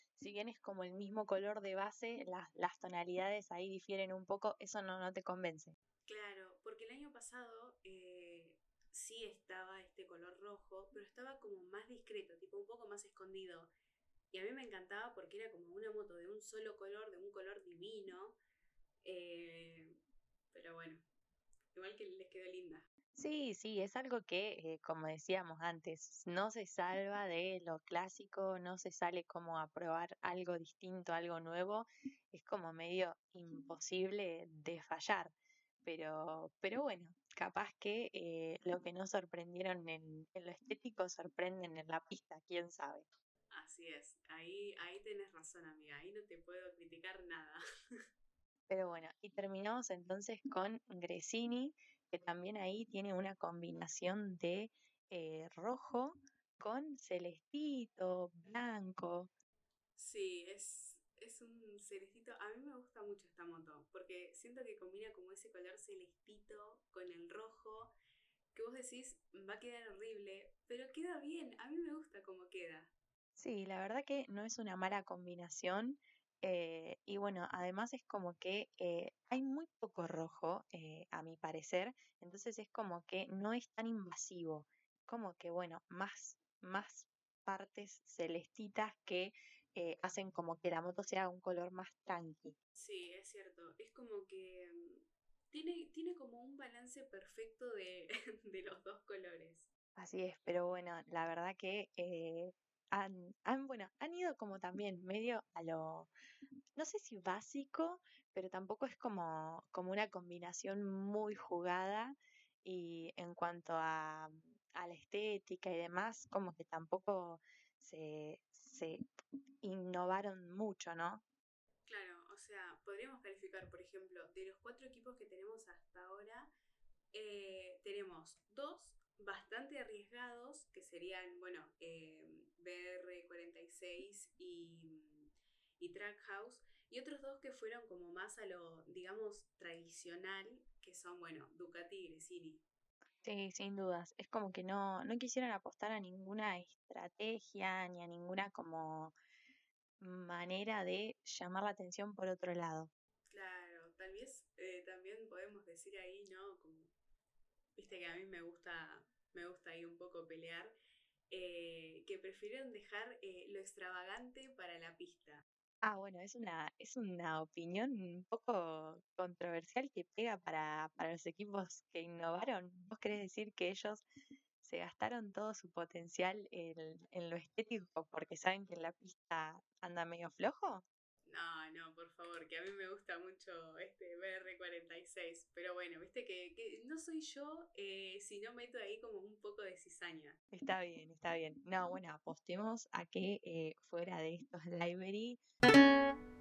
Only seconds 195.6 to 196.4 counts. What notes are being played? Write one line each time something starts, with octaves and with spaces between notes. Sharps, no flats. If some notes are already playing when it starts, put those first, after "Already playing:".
B3
A4
C#4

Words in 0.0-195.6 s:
si bien es como el mismo color de base, las, las tonalidades ahí difieren un poco, eso no, no te convence. Claro, porque el año pasado eh, sí estaba este color rojo, pero estaba como más discreto, tipo un poco más escondido. Y a mí me encantaba porque era como una moto de un solo color, de un color divino. Eh, pero bueno, igual que les quedó linda. Sí, sí, es algo que, eh, como decíamos antes, no se salva de lo clásico, no se sale como a probar algo distinto, algo nuevo, es como medio imposible de fallar. Pero, pero bueno, capaz que eh, lo que no sorprendieron en, en lo estético sorprenden en la pista, quién sabe. Así es, ahí, ahí tenés razón, amiga, ahí no te puedo criticar nada. Pero bueno, y terminamos entonces con Gresini, que también ahí tiene una combinación de eh, rojo con celestito, blanco. Sí, es, es un celestito. A mí me gusta mucho esta moto, porque siento que combina como ese color celestito con el rojo, que vos decís va a quedar horrible, pero queda bien. A mí me gusta cómo queda. Sí, la verdad que no es una mala combinación. Eh, y bueno, además es como que eh, hay muy poco rojo, eh, a mi parecer, entonces es como que no es tan invasivo, como que bueno, más, más partes celestitas que hacen como que la moto sea un color más tranqui. Sí, es cierto, es como que mm, tiene, tiene como un balance perfecto de, de los dos colores. Así es, pero bueno, la verdad que han, bueno, han ido como también medio a lo, no sé si básico, pero tampoco es como, como una combinación muy jugada y en cuanto a, a la estética y demás, como que tampoco se, se innovaron mucho, ¿no? Claro, o sea, podríamos calificar, por ejemplo, de los cuatro equipos que tenemos hasta ahora, eh, tenemos dos bastante arriesgados, que serían, bueno, eh, BR46 y, y Trackhouse, y otros dos que fueron como más a lo, digamos, tradicional, que son, bueno, Ducati y Gresini. Sí, sin dudas. Es como que no, no quisieron apostar a ninguna estrategia ni a ninguna como manera de llamar la atención por otro lado. Claro, tal vez eh, también podemos decir ahí, ¿no? Como viste que a mí me gusta, me gusta ahí un poco pelear, eh, que prefirieron dejar eh, lo extravagante para la pista. Ah, bueno, es una, es una opinión un poco controversial que pega para, para los equipos que innovaron. ¿Vos querés decir que ellos se gastaron todo su potencial en, en lo estético porque saben que en la pista anda medio flojo? No, no, por favor, que a mí me gusta mucho este BR46. Pero bueno, viste que, que no soy yo eh, si no meto ahí como un poco de cizaña. Está bien, está bien. No, bueno, apostemos a que eh, fuera de estos library